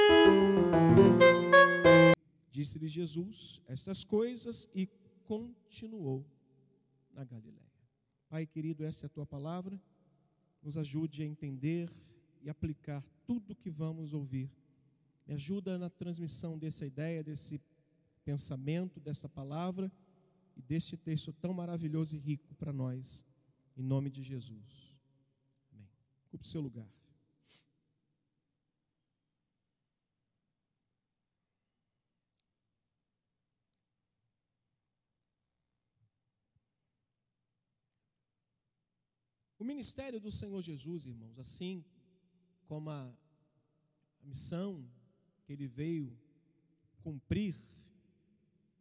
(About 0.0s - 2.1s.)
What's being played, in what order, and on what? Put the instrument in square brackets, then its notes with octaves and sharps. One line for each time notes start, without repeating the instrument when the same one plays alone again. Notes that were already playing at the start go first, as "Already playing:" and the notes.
Already playing: [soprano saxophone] G#4
[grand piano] E4
G3
G3
F3
E3
A#2
G3
F3
[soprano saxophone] C5
C#5
[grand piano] E3 [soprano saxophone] C5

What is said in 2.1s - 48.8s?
Disse-lhe Jesus estas coisas e continuou na Galiléia. Pai querido, essa é a tua palavra. Nos ajude a entender e aplicar tudo o que vamos ouvir me ajuda na transmissão dessa ideia, desse pensamento, dessa palavra e deste texto tão maravilhoso e rico para nós, em nome de Jesus. Amém. Ocupe o seu lugar. O ministério do Senhor Jesus, irmãos, assim como a, missão que ele veio cumprir,